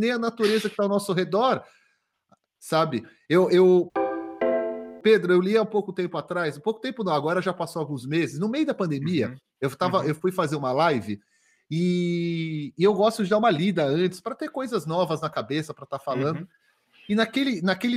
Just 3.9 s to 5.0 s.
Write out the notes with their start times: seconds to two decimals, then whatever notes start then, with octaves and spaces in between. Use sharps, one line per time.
3.96 E4 G4 C5 G5
4.41 B3 F4 A4 C5 E5